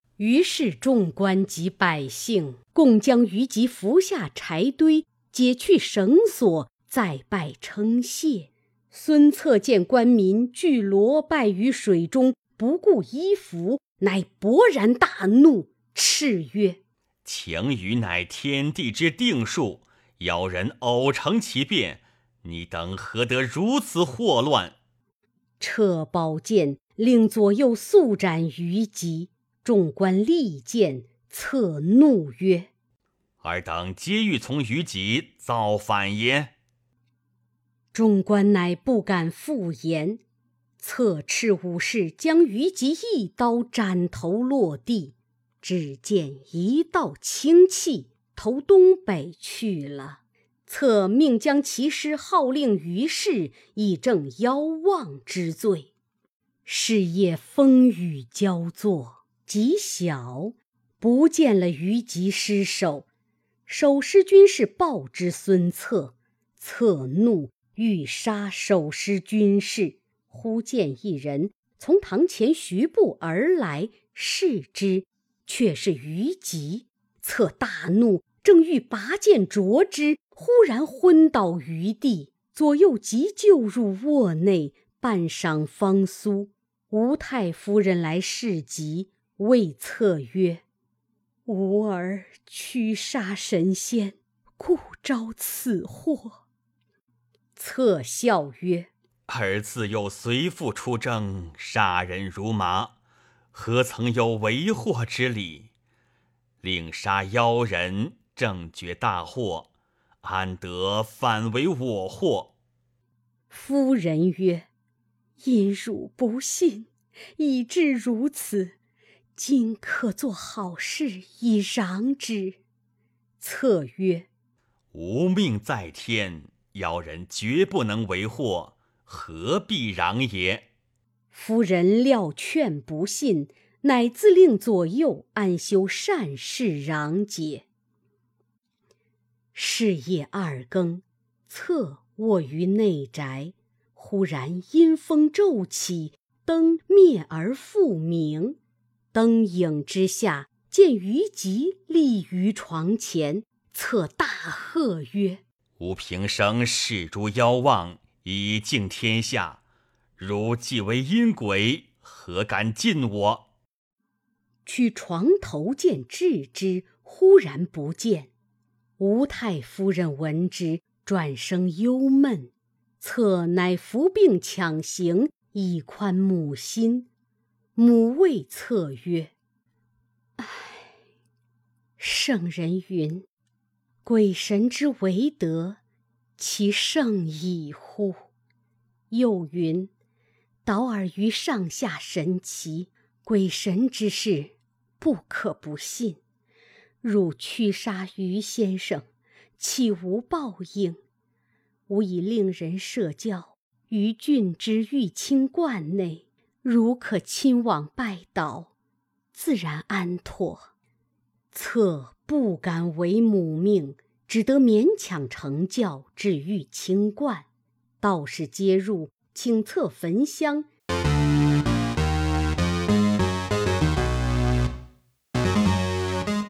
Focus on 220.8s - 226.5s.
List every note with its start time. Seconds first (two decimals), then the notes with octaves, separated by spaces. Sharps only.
220.89 F2 F3
221.04 D2 D3
221.66 A#1 A#2
221.97 D#2 D#3
222.58 F2 F3
222.88 G#2 G#3
223.19 F#2 F#3
223.51 G#2 G#3
223.66 F#2 F#3
223.81 D#2 D#3
223.97 B1 B2
225.34 B1 B2
225.45 F#2 F#3
225.55 G#2 G#3
225.66 F#2 F#3
226.27 G#3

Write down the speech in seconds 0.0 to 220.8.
于是众官及百姓共将于吉扶下柴堆。解去绳索，再拜称谢。孙策见官民俱罗拜于水中，不顾衣服，乃勃然大怒，叱曰：“晴雨乃天地之定数，妖人偶成其变，你等何得如此祸乱？”撤宝剑，令左右速斩于吉。众官力谏，策怒曰：尔等皆欲从于己造反也。众官乃不敢复言。策斥武士将于吉一刀斩头落地，只见一道清气投东北去了。策命将其师号令于氏，以正妖妄之罪。是夜风雨交作，极小，不见了于吉尸首。守尸军士报之孙策，策怒，欲杀守尸军士。忽见一人从堂前徐步而来，视之，却是于吉。策大怒，正欲拔剑啄之，忽然昏倒于地。左右急救入卧内，半晌方苏。吴太夫人来侍疾，谓策曰。吾儿驱杀神仙，故招此祸。策笑曰：“儿自幼随父出征，杀人如麻，何曾有为祸之理？令杀妖人，正觉大祸，安得反为我祸？”夫人曰：“因汝不信，以致如此。”今可做好事以攘之。策曰：“吾命在天，妖人绝不能为祸，何必攘也？”夫人料劝不信，乃自令左右安修善事攘解。是夜二更，侧卧于内宅，忽然阴风骤起，灯灭而复明。灯影之下，见于吉立于床前，策大喝曰：“吾平生视诸妖妄，以敬天下。如既为阴鬼，何敢近我？”取床头剑掷之，忽然不见。吴太夫人闻之，转生忧闷。策乃伏病强行，以宽母心。母谓策曰：“唉，圣人云，鬼神之为德，其圣矣乎？又云，导尔于上下神奇，鬼神之事，不可不信。汝驱杀于先生，岂无报应？”吾已令人设教于郡之玉清观内，汝可亲往拜倒，自然安妥。策不敢违母命，只得勉强成教至玉清观。道士皆入，请策焚香，